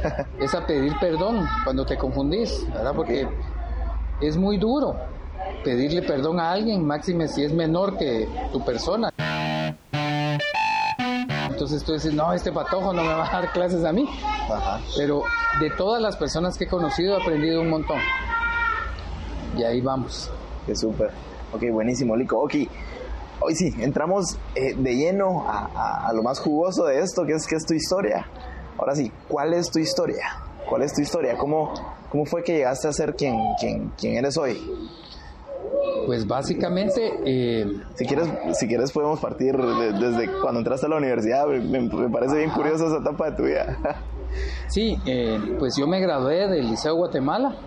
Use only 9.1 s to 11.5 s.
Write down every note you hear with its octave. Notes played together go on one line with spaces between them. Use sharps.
D#2
D3
D5
G#5 A5
B3
D2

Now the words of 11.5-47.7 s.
Entonces tú dices, no, este patojo no me va a dar clases a mí. Ajá. Pero de todas las personas que he conocido he aprendido un montón. Y ahí vamos. Qué súper. Ok, buenísimo, Lico. Ok, hoy sí, entramos eh, de lleno a, a- a lo más jugoso de esto, que es, que es tu historia. Ahora sí, ¿cuál es tu historia? ¿Cuál es tu historia? ¿Cómo, cómo fue que llegaste a ser quien, quien, quien eres hoy? Pues básicamente, eh, Si quieres, si quieres podemos partir de- desde cuando entraste a la universidad. Me, me parece bien curiosa esa etapa de tu vida. sí, eh, pues yo me gradué del Liceo Guatemala.